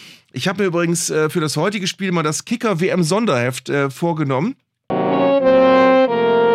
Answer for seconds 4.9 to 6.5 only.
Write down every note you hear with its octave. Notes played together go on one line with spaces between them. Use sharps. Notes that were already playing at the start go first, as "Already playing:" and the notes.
Already playing: C3 D#3 F#3 A#3
C#4 C#5
A#2 F#3 A#3 C4 C5
C3 F3 A3 A#3 A#4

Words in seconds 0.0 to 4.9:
Ich habe mir übrigens äh, für das heutige Spiel mal das Kicker-WM-Sonderheft äh, vorgenommen.